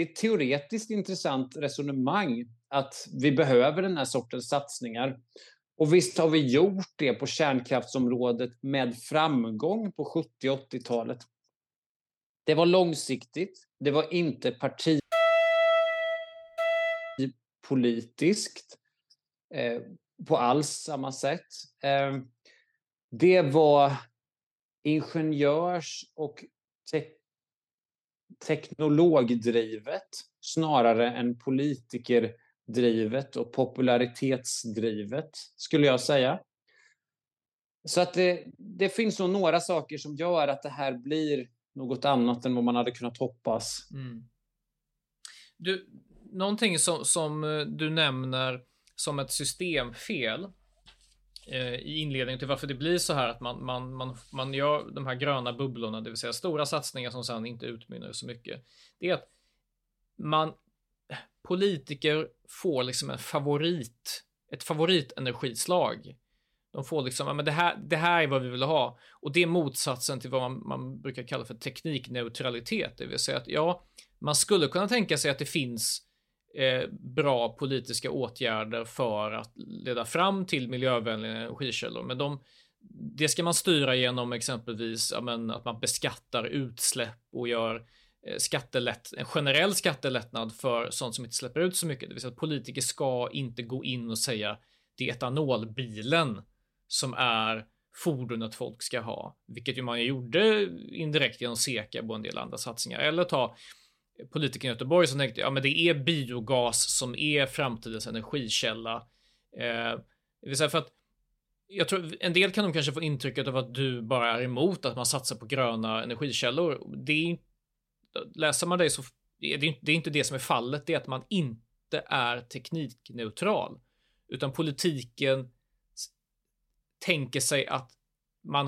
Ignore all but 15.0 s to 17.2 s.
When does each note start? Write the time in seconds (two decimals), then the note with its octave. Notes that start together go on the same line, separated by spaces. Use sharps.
15.12 E5
16.58 E5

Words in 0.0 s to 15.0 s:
ett teoretiskt intressant resonemang att vi behöver den här sortens satsningar. Och visst har vi gjort det på kärnkraftsområdet med framgång på 70 och 80-talet. Det var långsiktigt. Det var inte